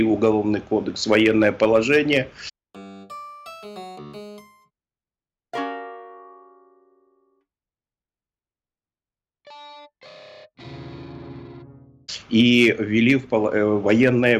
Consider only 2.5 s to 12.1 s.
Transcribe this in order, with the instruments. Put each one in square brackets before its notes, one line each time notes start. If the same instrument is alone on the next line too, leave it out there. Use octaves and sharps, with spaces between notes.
[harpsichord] G2
D5
E5
G#3
F#3
D2
G#3
C6
[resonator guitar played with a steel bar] C#4 F#4 G4 A#4 D5 F5
[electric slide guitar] D5 A5
C5 D5 D#5
[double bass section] B1 E2 C#3 [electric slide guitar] C4 E4 F4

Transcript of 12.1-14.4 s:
и ввели в э, военное